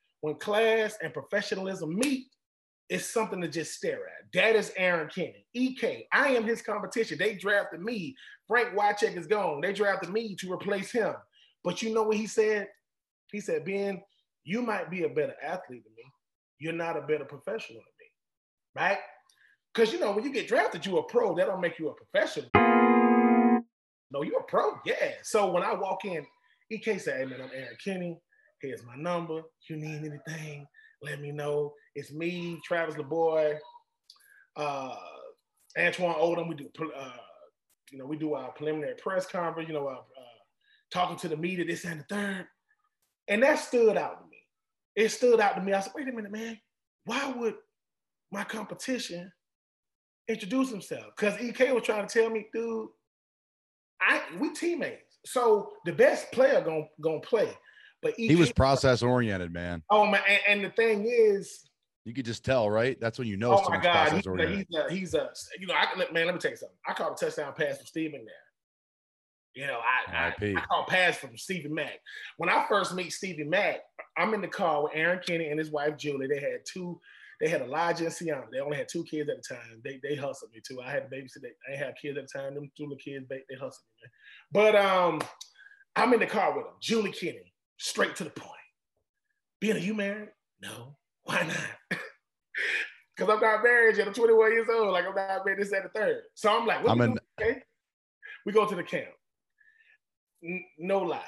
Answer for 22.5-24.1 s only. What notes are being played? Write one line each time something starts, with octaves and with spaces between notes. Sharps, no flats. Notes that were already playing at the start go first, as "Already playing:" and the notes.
A#3 B3 F4 G#4